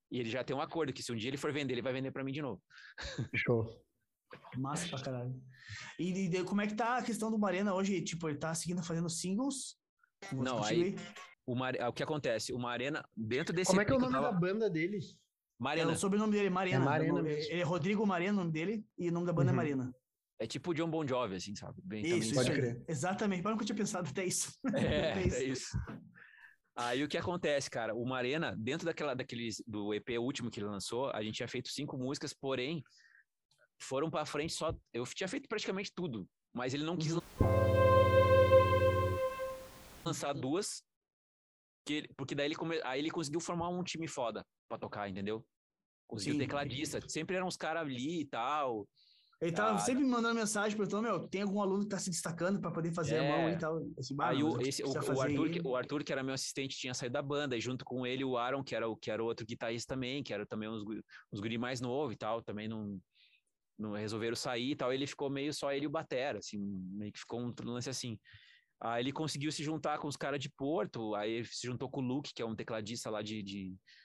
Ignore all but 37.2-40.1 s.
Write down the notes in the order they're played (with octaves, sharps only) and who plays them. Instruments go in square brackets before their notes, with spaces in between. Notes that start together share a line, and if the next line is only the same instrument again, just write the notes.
[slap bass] F#2 A2 [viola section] C5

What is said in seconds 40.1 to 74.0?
lançar duas, que, porque daí ele, come, aí ele conseguiu formar um time foda pra tocar, entendeu? Conseguiu Sim. tecladista. Sempre eram uns caras ali e tal. Ele tava ah, sempre me mandando mensagem perguntando, meu, tem algum aluno que tá se destacando para poder fazer é... a mão e tal. Assim, aí o, esse, o, o, Arthur, que, o Arthur, que era meu assistente, tinha saído da banda, e junto com ele o Aaron, que era o que era outro guitarrista também, que era também uns, uns guri mais novo e tal, também não resolveram sair e tal. Ele ficou meio só ele e o Batera, assim, meio que ficou um lance assim. Aí ele conseguiu se juntar com os caras de Porto, aí ele se juntou com o Luke, que é um tecladista lá de, de